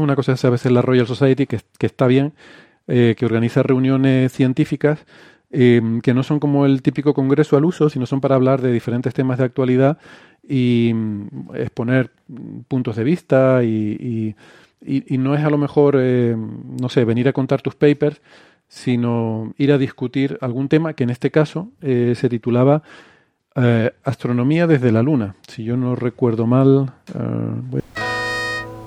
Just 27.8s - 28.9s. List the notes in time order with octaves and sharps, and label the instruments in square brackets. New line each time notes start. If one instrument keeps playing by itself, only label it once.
[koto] A2 B3 [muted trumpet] D#5